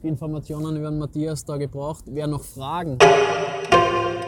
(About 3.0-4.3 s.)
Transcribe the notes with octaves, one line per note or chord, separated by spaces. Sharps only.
C#3 D4 G#4 F5 B5
F4 C5